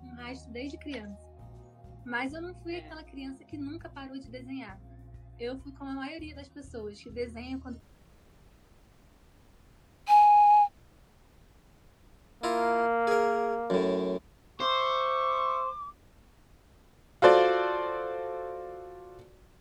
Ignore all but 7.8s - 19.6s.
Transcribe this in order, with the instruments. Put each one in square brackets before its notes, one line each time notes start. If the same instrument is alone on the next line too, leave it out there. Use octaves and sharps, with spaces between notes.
[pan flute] G#5
[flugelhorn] A#3 [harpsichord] E4 F4 A#5
[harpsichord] G#4 A#4
F#2 A2
[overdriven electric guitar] C5 [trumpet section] E5 C#6 [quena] D6
[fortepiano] F4 F#4 A4 C5 D5